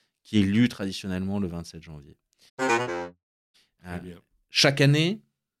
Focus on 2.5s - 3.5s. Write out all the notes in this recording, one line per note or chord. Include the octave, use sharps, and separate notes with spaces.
C3
A#2
B2
F2